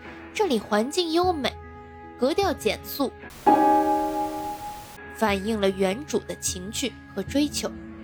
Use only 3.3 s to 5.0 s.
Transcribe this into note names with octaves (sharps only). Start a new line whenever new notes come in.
C#4 D#4 G4 G#5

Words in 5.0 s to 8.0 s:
反映了原主的情趣和追求。